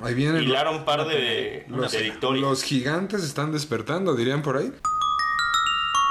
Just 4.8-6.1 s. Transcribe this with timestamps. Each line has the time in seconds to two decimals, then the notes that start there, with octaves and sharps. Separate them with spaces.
4.85 D#6
5.02 D6
5.19 A#6
5.39 F6
5.54 E6
5.67 F7
5.95 C#6